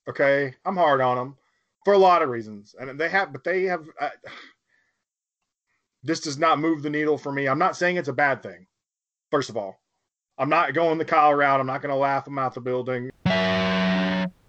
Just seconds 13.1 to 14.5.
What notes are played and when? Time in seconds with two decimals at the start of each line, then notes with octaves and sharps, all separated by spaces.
13.26 F#3 E5